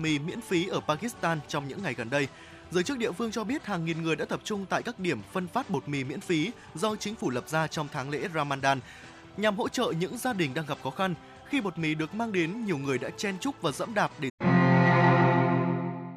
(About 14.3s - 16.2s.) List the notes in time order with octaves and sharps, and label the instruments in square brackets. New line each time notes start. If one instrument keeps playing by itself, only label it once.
[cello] C3 F3